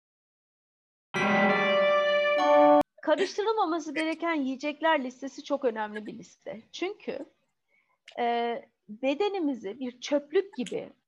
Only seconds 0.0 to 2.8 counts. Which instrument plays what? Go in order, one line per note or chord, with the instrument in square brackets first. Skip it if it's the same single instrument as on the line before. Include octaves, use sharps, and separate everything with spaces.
[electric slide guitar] G3 G#3 [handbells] F#4 B6
[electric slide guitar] D5
[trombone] D4 [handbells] F#5 C#6